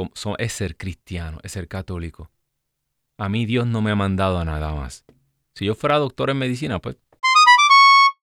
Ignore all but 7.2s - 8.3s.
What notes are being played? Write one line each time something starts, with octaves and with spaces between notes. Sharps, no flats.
C6
D#6
B5
D6
C#6